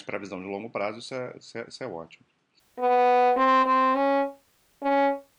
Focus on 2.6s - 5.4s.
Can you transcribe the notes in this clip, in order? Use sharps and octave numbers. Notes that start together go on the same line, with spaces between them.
B3
C4
C4
C#4
C#4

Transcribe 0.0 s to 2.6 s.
para a visão de longo prazo isso é, isso é, isso é ótimo.